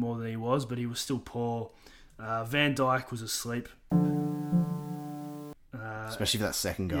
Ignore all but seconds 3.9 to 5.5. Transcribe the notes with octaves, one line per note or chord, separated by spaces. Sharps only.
D3 F3
F3